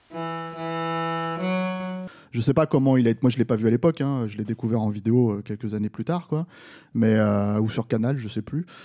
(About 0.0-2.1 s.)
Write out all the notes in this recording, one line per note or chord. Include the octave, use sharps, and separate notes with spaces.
E3
E3
F#3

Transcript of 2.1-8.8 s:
je sais pas comment il a été. Moi, je l'ai pas vu à l'époque, hein. je l'ai découvert en vidéo euh, quelques années plus tard, quoi. Mais, ou sur Canal, je sais plus.